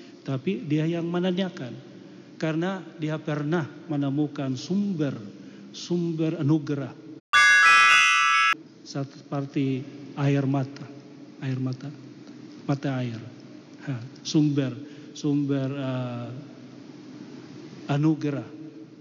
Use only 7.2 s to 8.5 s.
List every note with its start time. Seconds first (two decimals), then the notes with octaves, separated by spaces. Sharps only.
7.33 D6 F#6 G#6 C7 C#7
7.63 E6 B6 D#7
7.89 D#6 F#6 E7 F7
8.34 C#7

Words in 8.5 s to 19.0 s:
seperti air mata, air mata, mata air, ha, sumber, sumber uh, anugerah.